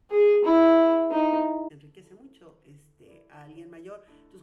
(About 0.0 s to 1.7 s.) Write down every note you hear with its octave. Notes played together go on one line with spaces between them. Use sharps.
G#4
E4
D#4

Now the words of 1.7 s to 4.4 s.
enriquece mucho este, a alguien mayor. Entonces